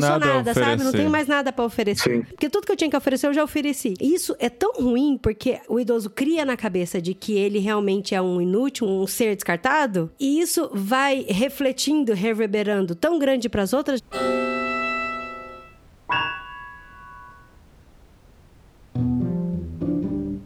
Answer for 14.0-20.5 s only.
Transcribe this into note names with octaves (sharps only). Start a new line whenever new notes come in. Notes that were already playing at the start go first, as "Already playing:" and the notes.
B2 C4 G4 E5
B5 C#6 F#6 G#6 E7 F7
E2 B2
F3 G3
E2
F#1 E3 F3 D4
D1 G3 D4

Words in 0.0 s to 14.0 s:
sou nada, sabe? Não tenho mais nada para oferecer. Sim. Porque tudo que eu tinha que oferecer, eu já ofereci. Isso é tão ruim porque o idoso cria na cabeça de que ele realmente é um inútil, um ser descartado, e isso vai refletindo, reverberando tão grande para as outras